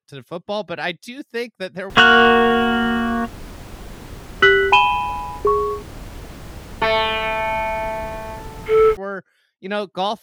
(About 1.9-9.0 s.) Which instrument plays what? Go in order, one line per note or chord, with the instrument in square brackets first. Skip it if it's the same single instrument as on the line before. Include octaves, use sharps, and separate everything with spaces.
[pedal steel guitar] A#3 F#4 A#4 F#6
[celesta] G4 E6 F#6 B6 F#7
G#5 B5 D#7 E7 G7
G#4 C#6
[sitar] A3
[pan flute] A4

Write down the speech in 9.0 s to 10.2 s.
were you know golf